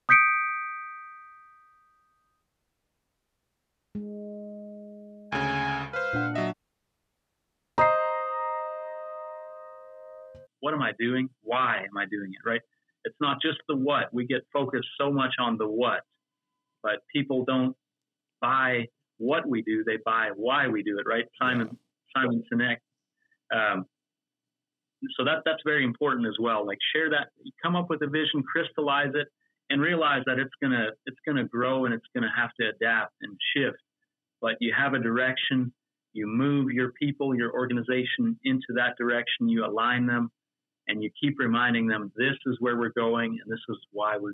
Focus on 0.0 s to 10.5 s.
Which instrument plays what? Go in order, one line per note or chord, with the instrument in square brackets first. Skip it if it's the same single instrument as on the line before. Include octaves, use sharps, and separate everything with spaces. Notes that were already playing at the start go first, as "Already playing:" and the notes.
[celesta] D#6 G6 B6 C#7 D7
[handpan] G#3
[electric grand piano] D2 C#3 [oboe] G#5
[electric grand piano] B4 C5 [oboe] F5
[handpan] A#2 D4 F#5
[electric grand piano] F#3 E5 [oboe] D#5
[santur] C5 D#5 [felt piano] A#5 C7